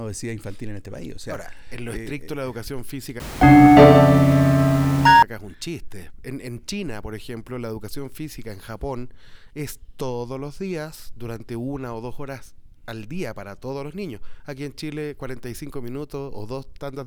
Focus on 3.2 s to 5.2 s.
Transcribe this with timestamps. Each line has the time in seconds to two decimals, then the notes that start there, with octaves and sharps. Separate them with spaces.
3.41 F#1 C2 C#3 D4 F#5
3.77 F2 C#3 A4 D5 E5
5.05 A#5 F#6 G#6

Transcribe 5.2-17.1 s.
acá es un chiste. En, en China, por ejemplo, la educación física en Japón es todos los días durante una o dos horas al día para todos los niños. Aquí en Chile 45 minutos o dos tantas